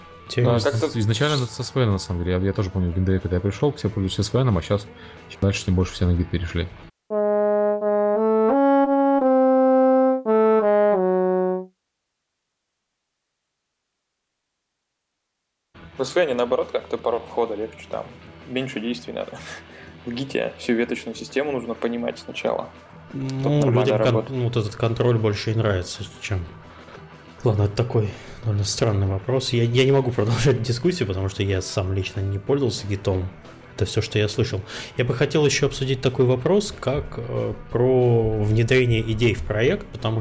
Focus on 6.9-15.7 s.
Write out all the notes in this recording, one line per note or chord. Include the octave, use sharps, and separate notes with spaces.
G#3
G#3
A3
C#4
C#4
C4
A3
G#3
F#3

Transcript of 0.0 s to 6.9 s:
ну, как изначально со SVN, на самом деле. Я, я тоже помню, в Гиндее, когда я пришел, все пользуются SVN, а сейчас чем дальше, тем больше все на гид перешли.